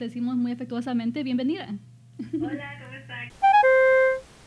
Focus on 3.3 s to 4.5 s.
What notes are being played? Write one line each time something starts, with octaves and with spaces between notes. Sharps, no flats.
G5
G#5
C5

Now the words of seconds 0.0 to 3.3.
decimos muy afectuosamente, bienvenida. Hola, ¿cómo estás?